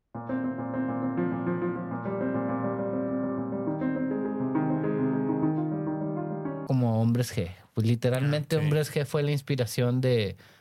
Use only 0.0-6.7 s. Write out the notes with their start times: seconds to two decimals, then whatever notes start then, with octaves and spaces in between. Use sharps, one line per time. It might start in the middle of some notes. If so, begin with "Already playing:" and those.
0.15 A#2
0.29 C4
0.44 C4
0.58 A#2
0.74 C4
0.88 A#2
1.03 C4
1.17 F3
1.32 A#2
1.46 F3
1.62 F3
1.76 F3
1.91 A#2
2.05 G3
2.21 C4
2.34 A#2
2.49 A#2
2.64 G3
2.79 G3
2.93 C4
3.08 C4
3.23 G3
3.38 A#2
3.52 G3
3.67 D#3
3.81 C4
3.96 C4
4.11 G#3
4.25 G#3
4.40 C3
4.55 D#3
4.70 C4
4.84 G#3
4.99 C3
5.13 G#3
5.28 D#3
5.43 D#3
5.57 F4
5.71 G3
5.87 D#3
6.01 G3
6.17 F4
6.30 G3
6.45 C#4